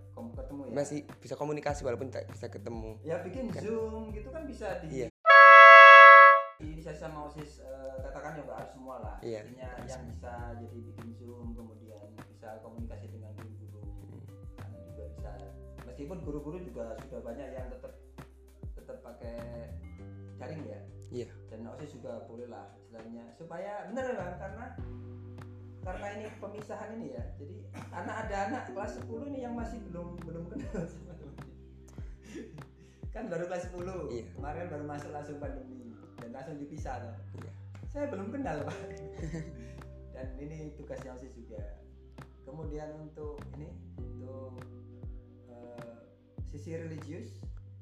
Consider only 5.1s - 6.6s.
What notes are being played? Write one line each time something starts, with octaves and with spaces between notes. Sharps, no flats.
C#5 E5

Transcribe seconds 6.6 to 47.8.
inisiasi sama osis eh, katakan ya nggak harus semua lah. Iya, artinya harus yang bisa jadi bikin zoom kemudian bisa komunikasi dengan guru-guru. Bisa meskipun guru-guru juga sudah banyak yang tetap tetap pakai daring ya? Iya. Dan osis juga boleh lah istilahnya. Supaya bener bang karena karena ini pemisahan ini ya. Jadi anak ada anak kelas 10 ini yang masih belum belum kenal sama kan baru kelas 10 Iya. kemarin baru masuk langsung pandemi. Dan langsung dipisah loh. iya. Saya belum kenal pak. Dan ini tugasnya osis juga. Kemudian untuk ini untuk eh, sisi religius.